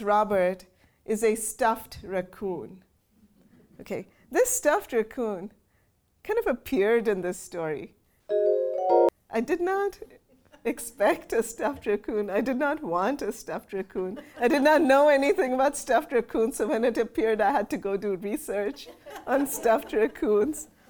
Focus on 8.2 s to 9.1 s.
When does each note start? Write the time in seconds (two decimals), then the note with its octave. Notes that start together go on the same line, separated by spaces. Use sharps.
8.29 F#4 G#4 D#5
8.46 C5
8.74 C#5 F#5
8.89 F4 G#4 A#4 C5 D#5 A#5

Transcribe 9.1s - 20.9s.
I did not expect a stuffed raccoon. I did not want a stuffed raccoon. I did not know anything about stuffed raccoons, so when it appeared, I had to go do research on stuffed raccoons.